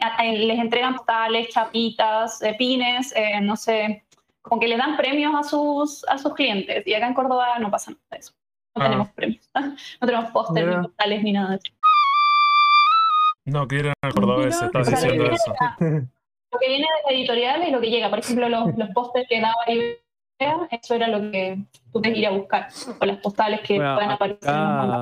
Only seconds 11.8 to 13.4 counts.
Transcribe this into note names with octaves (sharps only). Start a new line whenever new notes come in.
D#6
D6
C#6
D6
D#6
E6
D#6